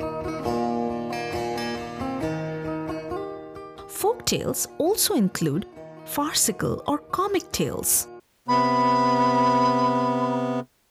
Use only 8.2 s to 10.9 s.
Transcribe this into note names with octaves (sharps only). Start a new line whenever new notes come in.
C3 B3 B5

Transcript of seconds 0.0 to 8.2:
Folk tales also include farcical or comic tales.